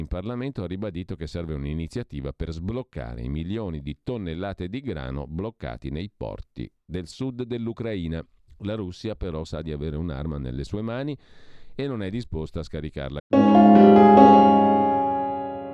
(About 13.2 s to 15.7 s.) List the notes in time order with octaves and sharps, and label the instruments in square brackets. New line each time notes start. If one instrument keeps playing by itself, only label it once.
[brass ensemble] G#2 [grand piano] C#4
[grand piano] F4
G3
G#4
C#4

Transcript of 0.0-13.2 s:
in Parlamento ha ribadito che serve un'iniziativa per sbloccare i milioni di tonnellate di grano bloccati nei porti del sud dell'Ucraina. La Russia però sa di avere un'arma nelle sue mani e non è disposta a scaricarla